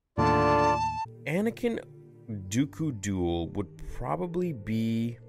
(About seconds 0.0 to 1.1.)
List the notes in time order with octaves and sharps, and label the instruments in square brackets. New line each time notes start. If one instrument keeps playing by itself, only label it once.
[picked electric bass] D#2 A2 [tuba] D3 [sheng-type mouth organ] F4 D5 [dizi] A5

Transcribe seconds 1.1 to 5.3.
Anakin Dooku duel would probably be.